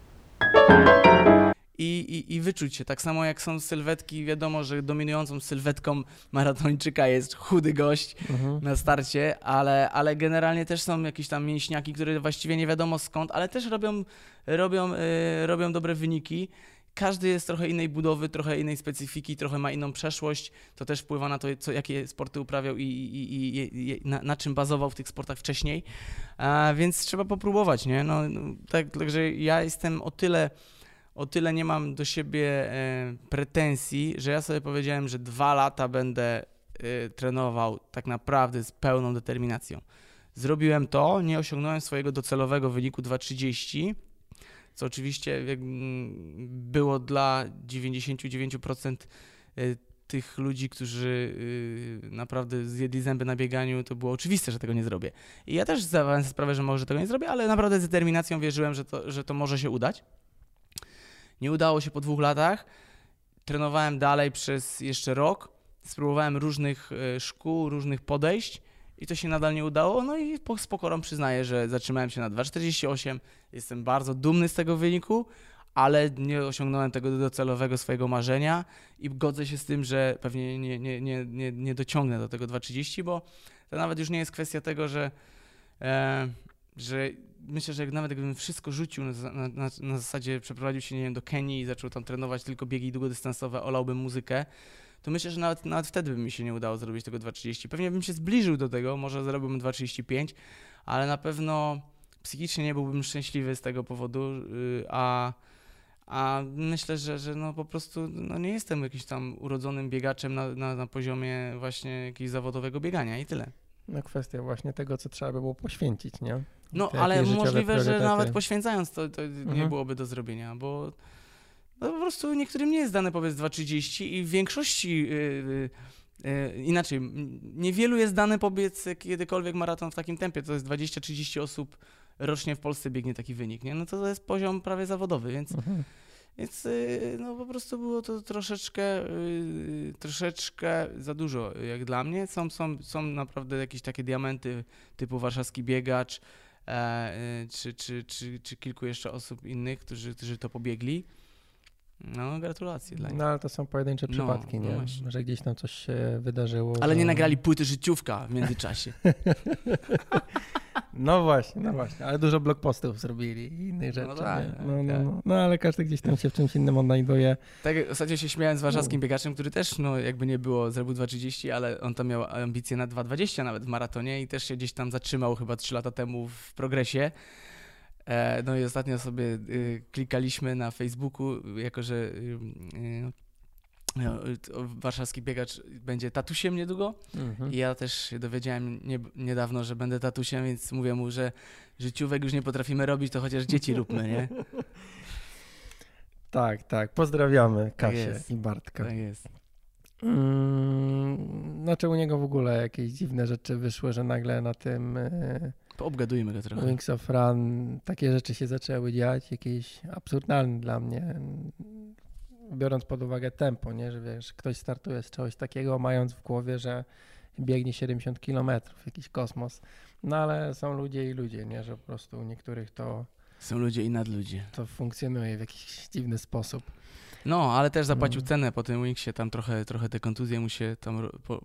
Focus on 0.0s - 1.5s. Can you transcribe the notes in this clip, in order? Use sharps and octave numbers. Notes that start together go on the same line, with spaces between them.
G#6
A4 C#5 D5
F1 F2 G#3 C#4 G6
B4 C#5 E5 C6 G6
F1 F#3 C5 E5 A#5 D7
G1 D#4 E4 G#4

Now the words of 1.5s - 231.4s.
i, i, i wyczuć się. Tak samo jak są sylwetki, wiadomo, że dominującą sylwetką maratończyka jest chudy gość Mhm. na starcie, ale, ale generalnie też są jakieś tam mięśniaki, które właściwie nie wiadomo skąd, ale też robią, robią, y, robią dobre wyniki. Każdy jest trochę innej budowy, trochę innej specyfiki, trochę ma inną przeszłość. To też wpływa na to, co, jakie sporty uprawiał i, i, i, i na, na czym bazował w tych sportach wcześniej. A, więc trzeba popróbować, nie? No, no, tak, także ja jestem o tyle o tyle nie mam do siebie e, pretensji, że ja sobie powiedziałem, że dwa lata będę e, trenował tak naprawdę z pełną determinacją. Zrobiłem to, nie osiągnąłem swojego docelowego wyniku 2.30, co oczywiście mm, było dla 99% e, tych ludzi, którzy naprawdę zjedli zęby na bieganiu, to było oczywiste, że tego nie zrobię. I ja też zdawałem sobie sprawę, że może tego nie zrobię, ale naprawdę z determinacją wierzyłem, że to, że to może się udać. Nie udało się po dwóch latach. Trenowałem dalej przez jeszcze rok. Spróbowałem różnych e, szkół, różnych podejść i to się nadal nie udało. No i z pokorą przyznaję, że zatrzymałem się na 2,48. Jestem bardzo dumny z tego wyniku, ale nie osiągnąłem tego docelowego swojego marzenia i godzę się z tym, że pewnie nie, nie, nie, nie, nie dociągnę do tego 2,30, bo to nawet już nie jest kwestia tego, że, e, że myślę, że nawet gdybym wszystko rzucił na, na, na, zasadzie przeprowadził się, nie wiem, do Kenii i zaczął tam trenować tylko biegi długodystansowe, olałbym muzykę, to myślę, że nawet, nawet wtedy by mi się nie udało zrobić tego 2.30. Pewnie bym się zbliżył do tego, może zrobiłbym 2.35, ale na pewno psychicznie nie byłbym szczęśliwy z tego powodu, yy, a, a myślę, że, że no po prostu no nie jestem jakimś tam urodzonym biegaczem na, na, na poziomie właśnie jakiegoś zawodowego biegania i tyle. No kwestia właśnie tego, co trzeba by było poświęcić, nie? No ale możliwe, że nawet poświęcając to, to nie Mhm. byłoby do zrobienia, bo no po prostu niektórym nie jest dane powiedz 2.30 i w większości yy, inaczej, niewielu jest dane powiedz kiedykolwiek maraton w takim tempie, to jest 20-30 osób rocznie w Polsce biegnie taki wynik, nie? No to, to jest poziom prawie zawodowy, więc Mhm. więc y, no po prostu było to troszeczkę, troszeczkę za dużo jak dla mnie. Są, są, są naprawdę jakieś takie diamenty typu warszawski biegacz czy, czy, czy, czy kilku jeszcze osób innych, którzy, którzy to pobiegli. No gratulacje dla nich. No ale to są pojedyncze No, przypadki, no nie? właśnie. że gdzieś tam coś się wydarzyło. Ale nie nagrali płyty życiówka w międzyczasie. No właśnie, no właśnie, ale dużo blogpostów zrobili i innych rzeczy. tak, nie? tak, no, no, no, no ale każdy gdzieś tam się w czymś innym odnajduje. Tak, ostatnio się śmiałem z warszawskim biegaczem, który też, no jakby nie było, zrobił 2.30, ale on tam miał ambicje na 2.20 nawet w maratonie i też się gdzieś tam zatrzymał chyba 3 lata temu w progresie. E, no i ostatnio sobie y, klikaliśmy na Facebooku, jako że y, y, no, warszawski biegacz będzie tatusiem niedługo Mhm. i ja też się dowiedziałem nie, niedawno, że będę tatusiem, więc mówię mu, że życiówek już nie potrafimy robić, to chociaż dzieci róbmy, nie? Tak, tak. Pozdrawiamy Kasię jest. i Bartka. Tak jest. Mm, znaczy u niego w ogóle jakieś dziwne rzeczy wyszły, że nagle na tym Poobgadujmy go trochę. Wings of Run takie rzeczy się zaczęły dziać, jakieś absurdalne dla mnie. Biorąc pod uwagę tempo, nie? że wiesz, ktoś startuje z czegoś takiego, mając w głowie, że biegnie 70 km, jakiś kosmos. No ale są ludzie i ludzie, nie? że po prostu u niektórych to, Są ludzie i nadludzie. to funkcjonuje w jakiś dziwny sposób. No, ale też zapłacił No. cenę po tym Wingsie, tam trochę, trochę te kontuzje mu się tam